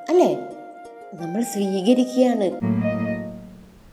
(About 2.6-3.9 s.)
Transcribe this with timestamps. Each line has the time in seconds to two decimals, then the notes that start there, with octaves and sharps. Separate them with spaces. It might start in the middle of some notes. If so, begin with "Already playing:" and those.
Already playing: A2 F#3 A#3
2.82 D#5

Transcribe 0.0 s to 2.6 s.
അല്ലേ? നമ്മൾ സ്വീകരിക്കുകയാണ്